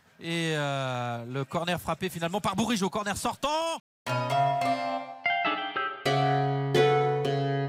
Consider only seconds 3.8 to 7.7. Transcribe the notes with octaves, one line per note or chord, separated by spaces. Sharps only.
B2 C#4 D#5
C#3 E5 F5
C4 D4
F5 G5
D4 D#4 G#4 A4 E5
G5
G4 G#4 C#5 E6 G6
C#3 E5 F#5 D6
A4 B4 C#5 F#5
C#3